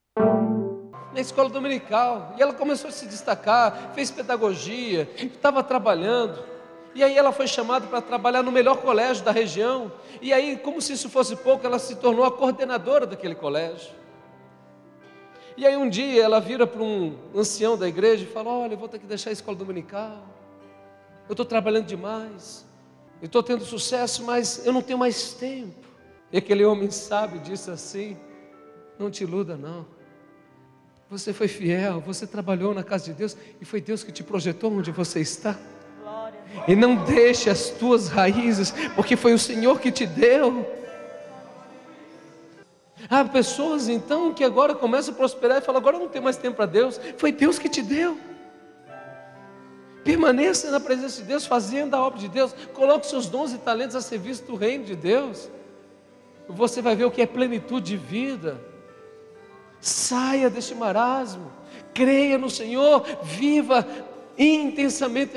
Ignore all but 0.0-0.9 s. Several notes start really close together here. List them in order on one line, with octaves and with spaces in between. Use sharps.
A3 G3 A#2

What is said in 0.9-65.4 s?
na escola dominical. E ela começou a se destacar, fez pedagogia, estava trabalhando. E aí ela foi chamada para trabalhar no melhor colégio da região. E aí, como se isso fosse pouco, ela se tornou a coordenadora daquele colégio. E aí um dia ela vira para um ancião da igreja e fala: Olha, eu vou ter que deixar a escola dominical. Eu estou trabalhando demais. Eu estou tendo sucesso, mas eu não tenho mais tempo. E aquele homem sábio disse assim: Não te iluda, não. Você foi fiel, você trabalhou na casa de Deus e foi Deus que te projetou onde você está. E não deixe as tuas raízes, porque foi o Senhor que te deu. Há pessoas então que agora começam a prosperar e falam: agora eu não tenho mais tempo para Deus. Foi Deus que te deu. Permaneça na presença de Deus, fazendo a obra de Deus. Coloque seus dons e talentos a serviço do reino de Deus. Você vai ver o que é plenitude de vida. Saia deste marasmo, creia no Senhor, viva intensamente